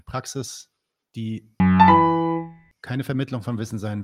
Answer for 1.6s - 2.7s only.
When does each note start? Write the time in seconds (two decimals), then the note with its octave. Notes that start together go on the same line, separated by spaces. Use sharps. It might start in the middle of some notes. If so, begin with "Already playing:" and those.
Already playing: F#2
1.80 A5
1.88 E3 B5